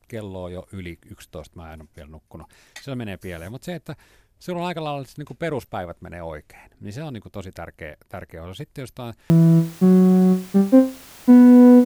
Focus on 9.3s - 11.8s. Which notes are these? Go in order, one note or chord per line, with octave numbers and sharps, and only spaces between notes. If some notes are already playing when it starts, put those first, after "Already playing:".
Already playing: E3
F#3
G3
C4
B3